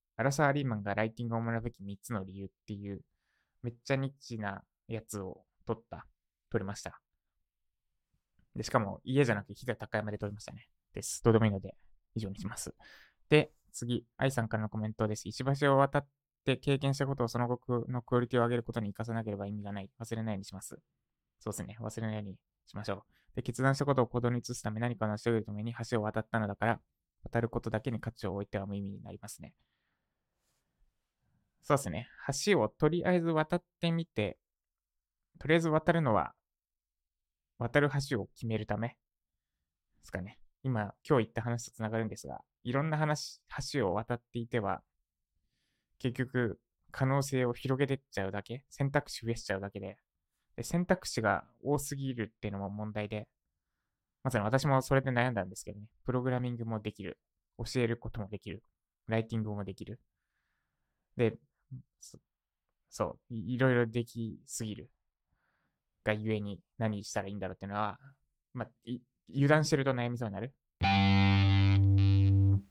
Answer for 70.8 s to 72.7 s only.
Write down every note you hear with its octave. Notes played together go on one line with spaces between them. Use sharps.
G2 G5